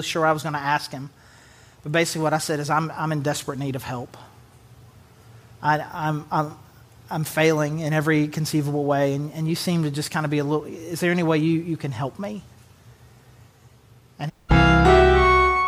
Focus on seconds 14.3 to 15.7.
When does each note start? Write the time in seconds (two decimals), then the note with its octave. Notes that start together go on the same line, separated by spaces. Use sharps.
14.51 C2 E3 F5
14.85 F#4 G4 E5
15.17 C#6